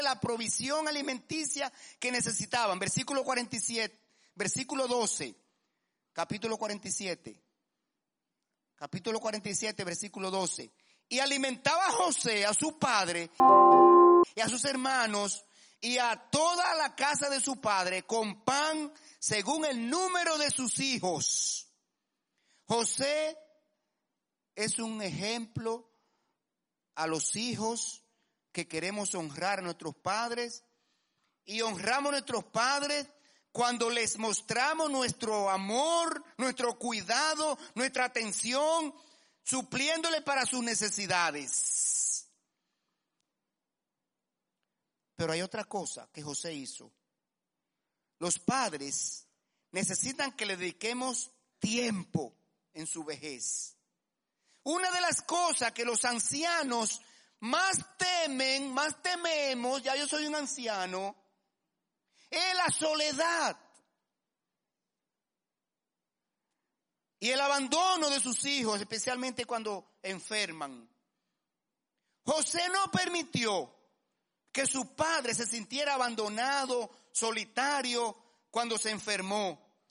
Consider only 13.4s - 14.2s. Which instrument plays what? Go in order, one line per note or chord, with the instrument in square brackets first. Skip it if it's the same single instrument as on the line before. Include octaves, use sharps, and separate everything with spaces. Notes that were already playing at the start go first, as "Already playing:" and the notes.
Already playing: [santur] C4 F4
G3
C4 F4 G#4
C#4